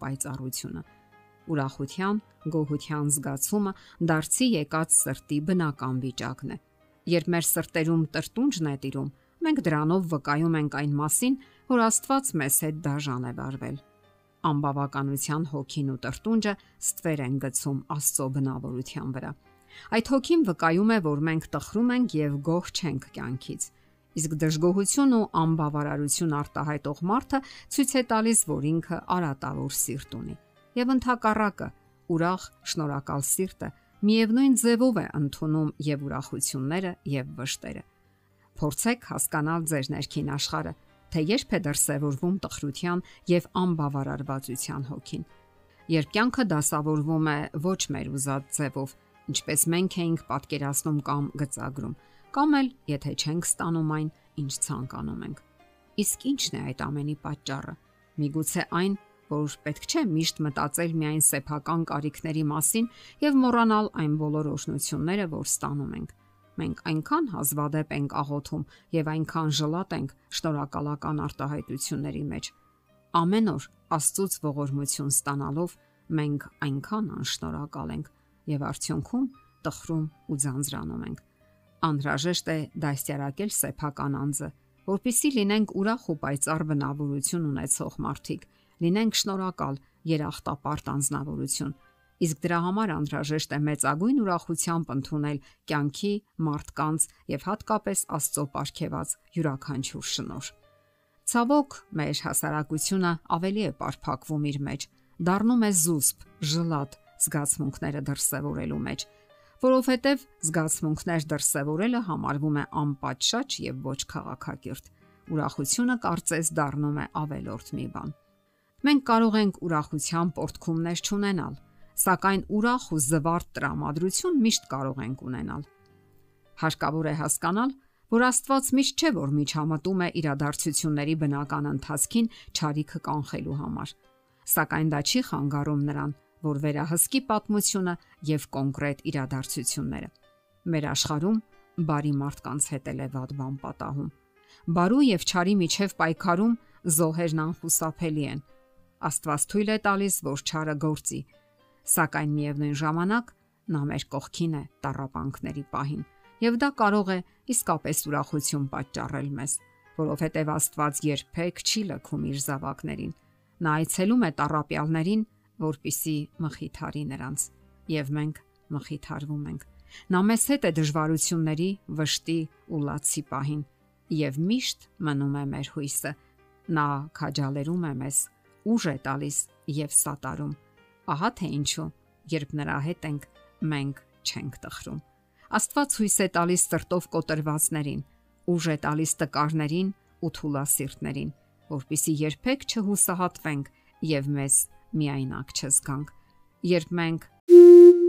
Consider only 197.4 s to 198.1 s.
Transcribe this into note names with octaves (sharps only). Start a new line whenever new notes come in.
F4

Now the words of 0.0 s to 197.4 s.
պայծառությունը։ Ուրախության, գոհության զգացումը դարձի եկած սրտի բնական վիճակն է։ Երբ մեր սրտերում տրտունջն է տիրում, մենք դրանով վկայում ենք այն մասին, որ Աստված մեզ հետ դաժան է վարվել անբավականության հոգին ու տրտունջը ստվեր են գցում Աստծո բնավորության վրա։ Այդ հոգին վկայում է, որ մենք տխրում ենք եւ գոհ չենք կյանքից։ Իսկ դժգոհություն ու անբավարարություն արտահայտող մարդը ցույց է տալիս, որ ինքը արատավոր սիրտ ունի։ Եվ ընդհակառակը, ուրախ, շնորհակալ սիրտը միևնույն ձևով է ընդունում եւ ուրախությունները եւ վշտերը։ Փորձեք հասկանալ ձեր ներքին աշխարհը թե երբ է դրսևորվում տխրության եւ անբավարարվածության հոգին։ Երբ կյանքը դասավորվում է ոչ մեր ուզած ձևով, ինչպես մենք էինք պատկերացնում կամ գծագրում, կամ էլ եթե չենք ստանում այն, ինչ ցանկանում ենք։ Իսկ ի՞նչն է այդ ամենի պատճառը։ Միգուցե այն, որ պետք չէ միշտ մտածել միայն սեփական կարիքների մասին եւ մոռանալ այն բոլոր օշնությունները, որ ստանում ենք մենք այնքան հազվադեպ ենք աղոթում եւ այնքան ժլատ ենք շնորհակալական արտահայտությունների մեջ։ Ամեն օր Աստծուց ողորմություն ստանալով մենք այնքան անշնորհակալ ենք եւ արդյունքում տխրում ու ձանձրանում ենք։ Անհրաժեշտ է դաստիարակել սեփական անձը, որpիսի լինենք ուրախ ու պայծառ բնավորություն ունեցող մարդիկ, լինենք շնորհակալ, երախտապարտ անznավորություն իսկ դրա համար անհրաժեշտ է մեծագույն ուրախությամբ ընդունել կյանքի, մարդկանց եւ հատկապես Աստծո ապարքեված յուրաքանչյուր շնոր։ Ցավոք, մեր հասարակությունը ավելի է բարփակվում իր մեջ, դառնում է զուսպ, ժլատ զգացմունքները դրսևորելու մեջ, որովհետև զգացմունքներ դրսևորելը համարվում է անպատշաճ եւ ոչ քաղաքակիրթ։ Ուրախությունը կարծես դառնում է ավելորդ մի բան։ Մենք կարող ենք ուրախության պորտքումներ ճանենալ, սակայն ուրախ ու զվարթ տրամադրություն միշտ կարող ենք ունենալ։ Հարկավոր է հասկանալ, որ Աստված միշտ չէ որ միջամտում է իրադարձությունների բնական ընթացքին ճարիքը կանխելու համար։ Սակայն դա չի խանգարում նրան, որ վերահսկի պատմությունը եւ կոնկրետ իրադարձությունները։ Մեր աշխարհում բարի մարդկանց հետ էլ է վատ բան պատահում։ Բարու եւ ճարի միջև պայքարում զոհերն անխուսափելի են։ Աստված թույլ է տալիս, որ ճարը գործի, սակայն միևնույն ժամանակ նա մեր կողքին է տարապանքների պահին, եւ դա կարող է իսկապես ուրախություն պատճառել մեզ, որովհետեւ Աստված երբեք չի լքում իր զավակներին։ Նա այցելում է տարապյալներին, որpիսի մխիթարի նրանց, եւ մենք մխիթարվում ենք։ Նա մեզ հետ է դժվարությունների, վշտի ու լացի պահին, եւ միշտ մնում է մեր հույսը։ Նա քաջալերում է մեզ, ուժ է տալիս եւ սատարում։ Ահա թե ինչու, երբ նրա հետ ենք, մենք չենք տխրում։ Աստված հույս է տալիս սրտով կոտրվածներին, ուժ է տալիս տկարներին ու թուլասիրտներին, որpիսի երբեք չհուսահատվենք եւ մեզ միայնակ չզգանք։ Երբ մենք